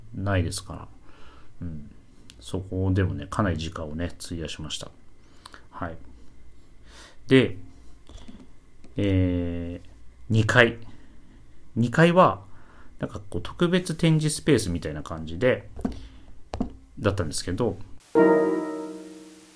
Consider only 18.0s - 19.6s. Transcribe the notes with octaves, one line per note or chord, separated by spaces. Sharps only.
F#3 D#4 E4 A#4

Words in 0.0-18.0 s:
ないですから。うん。そこでもね、かなり時間をね、費やしました。はい。で、えー、2階。2階は、なんかこう特別展示スペースみたいな感じで、だったんですけど、